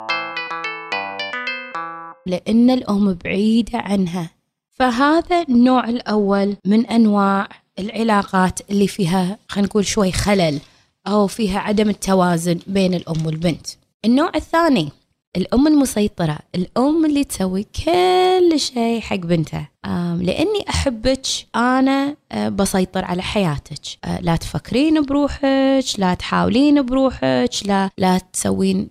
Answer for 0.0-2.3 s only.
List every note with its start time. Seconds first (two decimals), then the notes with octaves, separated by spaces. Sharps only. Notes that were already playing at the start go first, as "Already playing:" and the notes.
Already playing: A2
0.09 E3 C5
0.37 B4
0.51 E3
0.64 A4
0.92 G2 B4
1.19 D5
1.33 B3
1.47 C5
1.75 E3